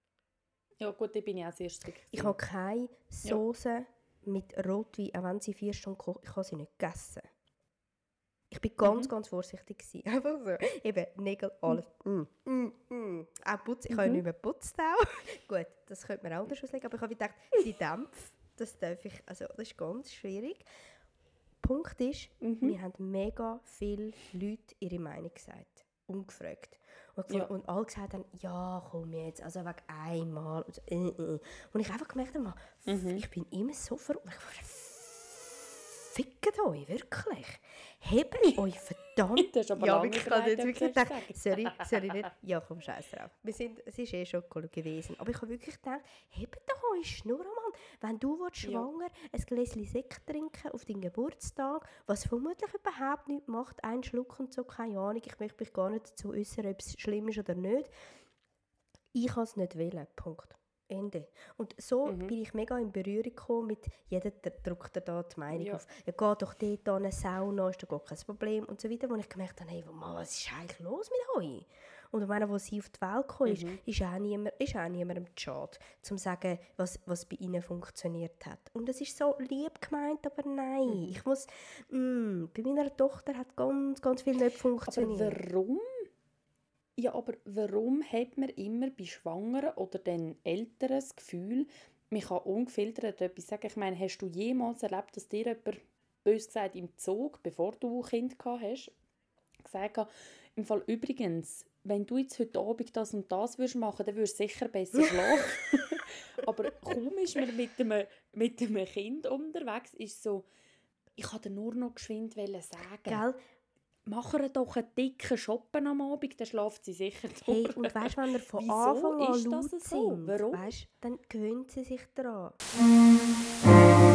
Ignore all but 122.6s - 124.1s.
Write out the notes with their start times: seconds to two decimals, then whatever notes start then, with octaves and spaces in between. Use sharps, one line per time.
122.76 A#3
123.64 G#2 F3 D4